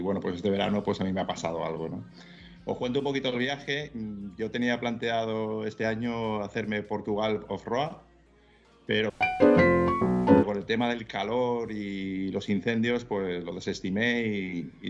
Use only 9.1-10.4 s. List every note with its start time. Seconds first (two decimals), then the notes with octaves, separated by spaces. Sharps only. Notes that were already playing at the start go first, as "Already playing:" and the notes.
9.21 F#5 D7
9.40 B3 D4 G#4 B4 C5
9.56 F1 F4 C5 B6
9.88 C#6
10.01 B1
10.27 F2 G#2 C#4 B4 A5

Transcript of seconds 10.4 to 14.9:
con el tema del calor y los incendios, pues lo desestimé y